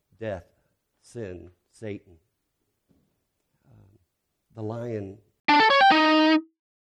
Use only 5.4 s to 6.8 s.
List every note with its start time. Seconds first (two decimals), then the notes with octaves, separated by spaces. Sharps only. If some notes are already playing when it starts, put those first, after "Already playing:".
5.49 D4
5.60 A4
5.70 C#5
5.81 G5
5.91 D#4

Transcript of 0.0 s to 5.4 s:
death, sin, Satan. Um, the lion